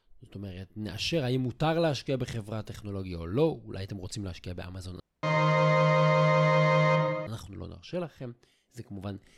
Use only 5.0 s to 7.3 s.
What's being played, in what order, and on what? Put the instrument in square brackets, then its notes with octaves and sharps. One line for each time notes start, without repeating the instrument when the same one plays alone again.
[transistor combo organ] D#3 C5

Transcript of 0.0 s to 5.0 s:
זאת אומרת, נאשר האם מותר להשקיע בחברה טכנולוגיה או לא, אולי אתם רוצים להשקיע באמזון,